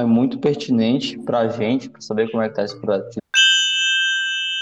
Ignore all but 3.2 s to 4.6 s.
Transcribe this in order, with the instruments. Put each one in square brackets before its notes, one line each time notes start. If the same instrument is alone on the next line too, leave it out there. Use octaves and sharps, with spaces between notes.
[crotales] G6 E7 F#7 G7